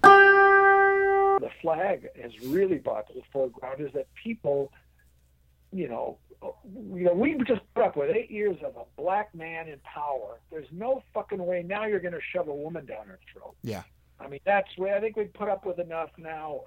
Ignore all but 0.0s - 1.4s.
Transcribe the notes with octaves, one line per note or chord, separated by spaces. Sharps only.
G4 G5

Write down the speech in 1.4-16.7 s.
the flag has really brought to the foreground is that people you know you know we just put up with eight years of a black man in power. There's no fucking way now you're going to shove a woman down her throat. yeah I mean, that's where I think we put up with enough now.